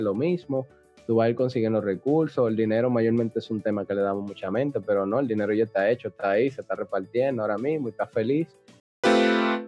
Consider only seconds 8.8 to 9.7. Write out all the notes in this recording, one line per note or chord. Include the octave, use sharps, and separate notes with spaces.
A3 C4 F4 G4 B4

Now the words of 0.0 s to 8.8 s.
lo mismo, tú vas a ir recursos, el dinero mayormente es un tema que le damos mucha mente, pero no, el dinero ya está hecho, está ahí, se está repartiendo ahora mismo y está feliz